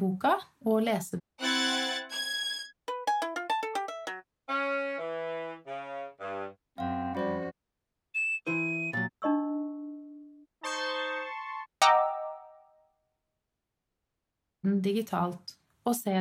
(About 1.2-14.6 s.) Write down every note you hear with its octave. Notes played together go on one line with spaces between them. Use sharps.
C4 E4 F#5 F#6 G#6 A6
G#6
B4
G#5
E4
F4
A5
A4
G4
E5
F#3
C#4
E3
C#3
G2
F#2 C4 F5 F#5
F2 G3 C#4 F#4 C5 D5
E7
E3 E4 C5 D#7
A#2 F#3 A6
D4 D#4 D#5 C#6 E6
D#4 C5 A5 C6 C#6
D#5 F#5 G5 A#5 D6 E6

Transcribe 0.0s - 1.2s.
boka og lese